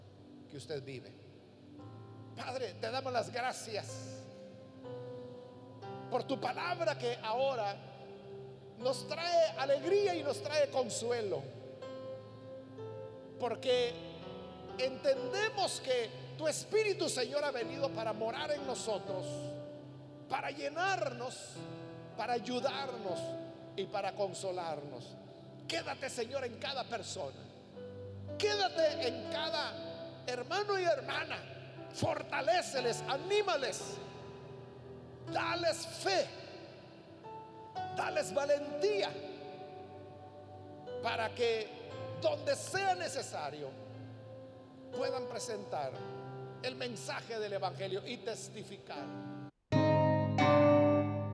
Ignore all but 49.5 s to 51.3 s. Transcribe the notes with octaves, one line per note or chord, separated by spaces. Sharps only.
G#2 D3 C4 D#4
C3 D4 F#5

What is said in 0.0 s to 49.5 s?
que usted vive. Padre, te damos las gracias por tu palabra que ahora nos trae alegría y nos trae consuelo. Porque entendemos que tu Espíritu, Señor, ha venido para morar en nosotros, para llenarnos, para ayudarnos y para consolarnos. Quédate, Señor, en cada persona. Quédate en cada hermano y hermana. Fortaléceles, anímales. Dales fe. Dales valentía. Para que donde sea necesario puedan presentar el mensaje del Evangelio y testificar